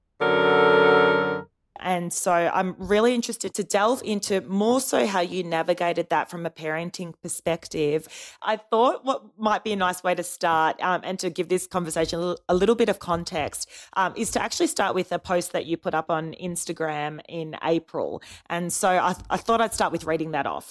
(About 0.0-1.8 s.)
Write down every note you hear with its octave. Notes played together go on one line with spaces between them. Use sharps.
F#2 D3 F#3 A4 A#4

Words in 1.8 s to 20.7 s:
And so I'm really interested to delve into more so how you navigated that from a parenting perspective. I thought what might be a nice way to start um, and to give this conversation a little, bit of context um, is to actually start with a post that you put up on Instagram in April. And so I, I thought I'd start with reading that off off.